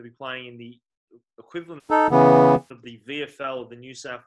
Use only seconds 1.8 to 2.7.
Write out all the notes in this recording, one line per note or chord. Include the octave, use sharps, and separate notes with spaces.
D#4 A4
C#3 E3 B3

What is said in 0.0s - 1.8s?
be playing in the equivalent